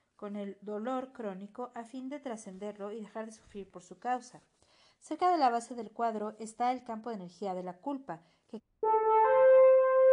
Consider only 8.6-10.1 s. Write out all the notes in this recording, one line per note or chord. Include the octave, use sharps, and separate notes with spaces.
A4
A4
C5